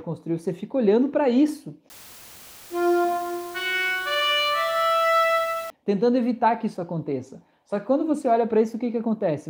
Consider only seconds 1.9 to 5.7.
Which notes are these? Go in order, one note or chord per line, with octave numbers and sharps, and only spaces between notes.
F4
F#4
D5
E5